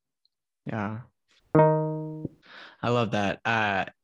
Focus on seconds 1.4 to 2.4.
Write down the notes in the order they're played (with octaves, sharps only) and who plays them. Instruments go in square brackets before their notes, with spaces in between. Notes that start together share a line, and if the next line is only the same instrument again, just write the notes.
[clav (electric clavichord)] D#3 D#4